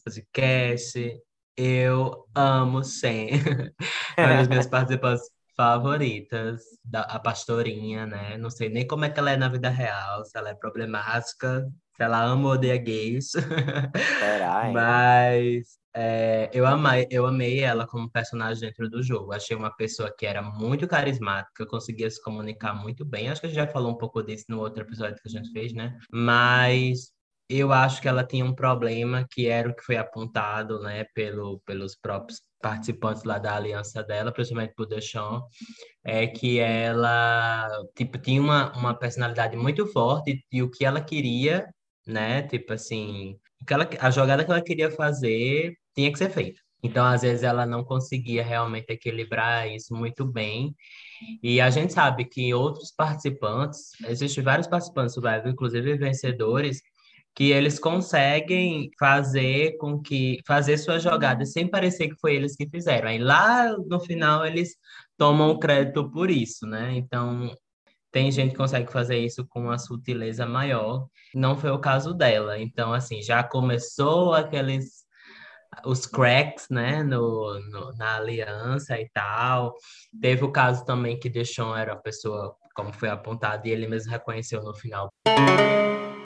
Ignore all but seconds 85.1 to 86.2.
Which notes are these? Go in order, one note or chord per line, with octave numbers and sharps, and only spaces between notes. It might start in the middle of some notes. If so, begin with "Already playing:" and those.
A3
C#3
F#3
G#3